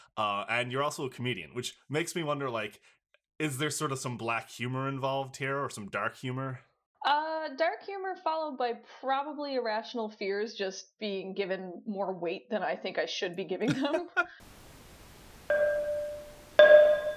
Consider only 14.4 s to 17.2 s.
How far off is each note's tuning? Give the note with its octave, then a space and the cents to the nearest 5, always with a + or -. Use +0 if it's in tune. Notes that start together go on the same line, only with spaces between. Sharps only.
D5 +15
D5 +45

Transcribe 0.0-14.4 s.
uh, and you're also a comedian, which makes me wonder, like, is there sort of some black humor involved here, or some dark humor? Uh, dark humor followed by probably irrational fears just being given more weight than I think I should be giving them.